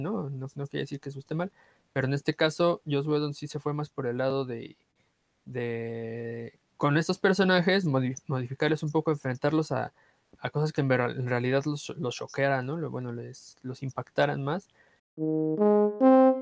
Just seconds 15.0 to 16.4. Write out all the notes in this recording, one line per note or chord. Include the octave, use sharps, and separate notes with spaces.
D#3
G#3
C4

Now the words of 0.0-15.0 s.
¿no? ¿no? quiere decir que eso esté mal, pero en este caso Joss Whedon sí se fue más por el lado de, de con estos personajes modificarles un poco, enfrentarlos a, cosas que en, realidad los, los choquearan, ¿no? Bueno, les, los impactaran más.